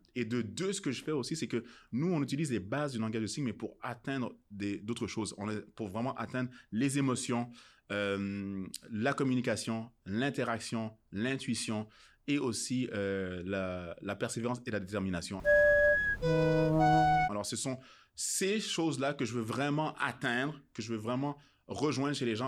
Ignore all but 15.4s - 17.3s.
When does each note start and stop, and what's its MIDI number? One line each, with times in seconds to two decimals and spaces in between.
15.46 15.92 74
15.46 16.13 92
16.22 17.23 51
16.22 16.68 71
16.79 17.25 78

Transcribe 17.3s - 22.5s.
Alors, ce sont ces choses-là que je veux vraiment atteindre, que je veux vraiment rejoindre chez les gens.